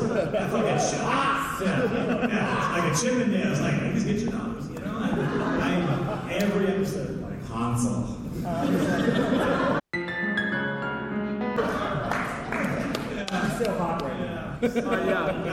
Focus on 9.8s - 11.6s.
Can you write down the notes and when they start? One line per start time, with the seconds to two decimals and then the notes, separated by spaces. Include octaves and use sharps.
9.93 F3 B6
10.08 A6
10.23 G#3
10.37 G#6
10.52 C#3 F#6
10.82 D2 F6
11.12 G#3
11.41 B3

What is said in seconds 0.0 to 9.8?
I thought I'd shut up. Yeah, yeah, like a Chippendale. It's like, niggas get your dollars, you know? I, I, every episode. Like Hansel.